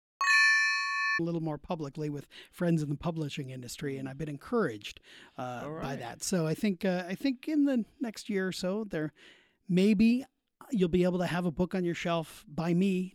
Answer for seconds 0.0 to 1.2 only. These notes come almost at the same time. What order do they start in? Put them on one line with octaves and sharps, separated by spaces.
C#6 A#6 A6 D#7 D7